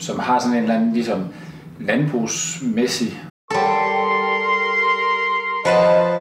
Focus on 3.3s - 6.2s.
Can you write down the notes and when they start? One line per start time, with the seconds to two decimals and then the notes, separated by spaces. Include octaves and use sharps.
3.50 G3 A4 A#4 C6
5.65 F3 B4 D#5 A5